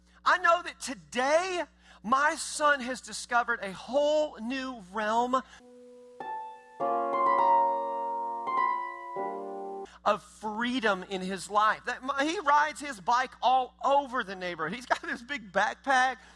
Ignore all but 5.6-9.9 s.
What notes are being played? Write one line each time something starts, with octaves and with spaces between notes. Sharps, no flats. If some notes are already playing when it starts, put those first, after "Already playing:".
Already playing: B3
A5
A#3 C#4 F4
C6
B5
A#5
C6
B5
G3 A#3 D4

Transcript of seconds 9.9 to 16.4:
of freedom in his life. That, he rides his bike all over the neighborhood. He's got this big backpack.